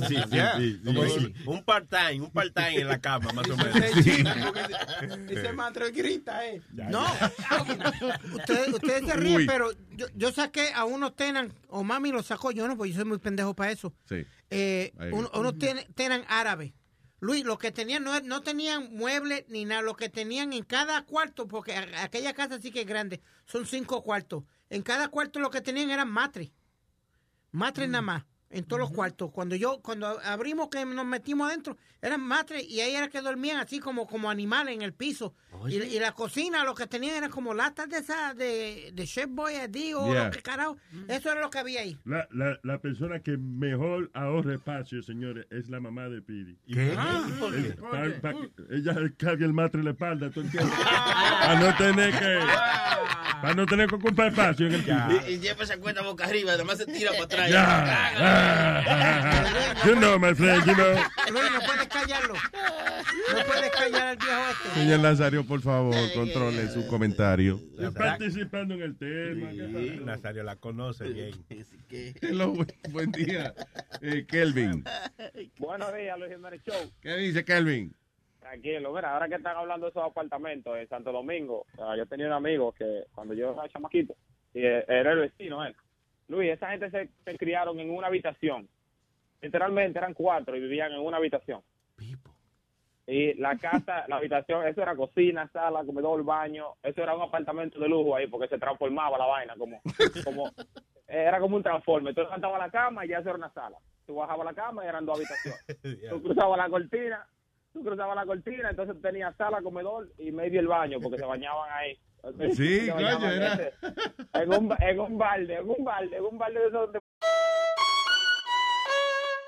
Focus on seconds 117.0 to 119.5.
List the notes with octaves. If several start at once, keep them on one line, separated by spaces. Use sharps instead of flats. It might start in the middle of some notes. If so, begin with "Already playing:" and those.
E5
C#6
F#6
B5
C#5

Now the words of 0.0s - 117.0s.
Sí, sí, Yeah. sí, sí. Como Sí. Un part-time, un part-time en la cama, más o menos. Ese mantro grita, eh. No, ustedes, ustedes se ríen, Uy. pero yo, yo saqué a unos tenan, o mami lo sacó, yo no, porque yo soy muy pendejo para eso. Sí. Eh, uno- unos ten- tenan árabes. Luis, lo que tenían no, no tenían muebles ni nada, lo que tenían en cada cuarto, porque aquella casa sí que es grande, son cinco cuartos. En cada cuarto lo que tenían eran matres. Matres nada más, en todos los cuartos. Cuando yo, cuando abrimos que nos metimos adentro, eran matres y ahí era que dormían así como, como animales en el piso. Y, y la cocina lo que tenían eran como latas de esas de, de Chef Boyardee o Yeah. lo que carajo. Eso era lo que había ahí. La, la, la persona que mejor ahorra espacio, señores, es la mamá de Piri. ¿Qué? ¿Por qué? ella carga el matre en la espalda, ¿tú entiendes? Para no tener que... Para no tener que ocupar espacio en el piso. Y, y siempre se encuentra boca arriba, además se tira para atrás. Ya. Ah, ah, ah. You know, my friend, you know. Luis, no puedes callarlo. No puedes callar al viejo este. Señor Nazario, por favor, controle su comentario. Estoy participando en el tema. ¿qué pasa? Nazario la conoce bien. Hello, buen, buen día. Eh, Kelvin. Buenos días, Luis Jiménez Show. ¿Qué dice Kelvin? Tranquilo, mira, ahora que están hablando de esos apartamentos en Santo Domingo, yo tenía un amigo que cuando yo era chamaquito, y eh, era el vecino él. Luis, esa gente se, se criaron en una habitación. Literalmente eran cuatro y vivían en una habitación. Y la casa, la habitación, eso era cocina, sala, comedor, baño. Eso era un apartamento de lujo ahí porque se transformaba la vaina como, como era como un transforme. Tú levantabas la cama y ya eso era una sala. Tú bajabas la cama y eran dos habitaciones. Tú cruzabas la cortina, tú cruzabas la cortina, entonces tenías sala, comedor y medio el baño porque se bañaban ahí. Sí, coño, era- ese- En un, ba- en un balde, en un balde, en un balde de esos donde